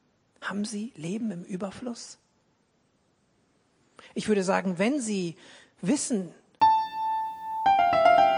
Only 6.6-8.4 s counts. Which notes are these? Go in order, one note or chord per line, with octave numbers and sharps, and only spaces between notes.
A5
G5
F5
E5
F5
G5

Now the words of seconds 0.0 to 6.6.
Haben sie Leben im Überfluss? Ich würde sagen, wenn sie wissen,